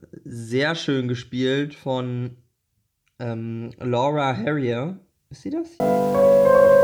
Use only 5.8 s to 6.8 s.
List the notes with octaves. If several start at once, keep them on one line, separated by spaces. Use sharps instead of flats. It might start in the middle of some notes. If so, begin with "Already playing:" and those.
Already playing: D3 G3 B3 E5 F5
C#5
C5
C#5
C5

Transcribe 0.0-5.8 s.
sehr schön gespielt von ähm, Laura Harrier. Ist sie das?